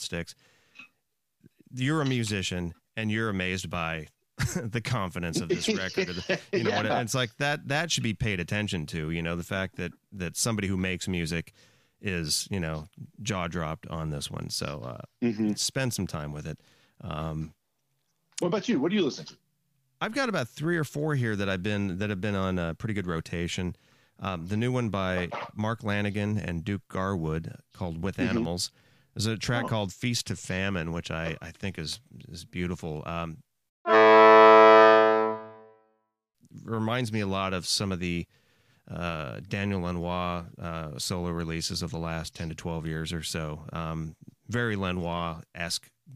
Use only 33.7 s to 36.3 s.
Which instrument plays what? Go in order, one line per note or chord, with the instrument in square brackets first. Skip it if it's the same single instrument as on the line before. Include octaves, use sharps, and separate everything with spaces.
[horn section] A2 A3 E4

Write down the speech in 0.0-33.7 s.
sticks. You're a musician and you're amazed by the confidence of this record. or the- you know, what Yeah. it's like that. That should be paid attention to. You know, the fact that that somebody who makes music is you know jaw dropped on this one. So uh, Mm-hmm. spend some time with it. Um, What about you? What do you listen to? I've got about three or four here that I've been that have been on a pretty good rotation. Um, the new one by Mark Lanegan and Duke Garwood called "With Animals." There's a track called "Feast to Famine," which I, I think is is beautiful. Um,